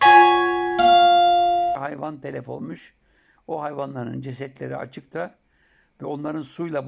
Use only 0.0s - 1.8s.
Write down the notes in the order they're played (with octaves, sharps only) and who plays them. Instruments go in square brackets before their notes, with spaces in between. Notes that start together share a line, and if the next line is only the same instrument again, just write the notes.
[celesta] F4 F#5 B6 [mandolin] C#5 G#5
[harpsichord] F5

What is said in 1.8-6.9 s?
hayvan telef olmuş. O hayvanların cesetleri açıkta ve onların suyla